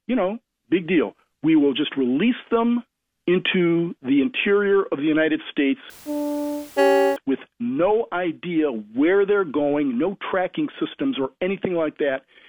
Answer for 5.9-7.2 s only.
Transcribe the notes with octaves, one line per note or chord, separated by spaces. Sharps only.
D4
C#4 G4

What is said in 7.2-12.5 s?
with no idea where they're going, no tracking systems or anything like that.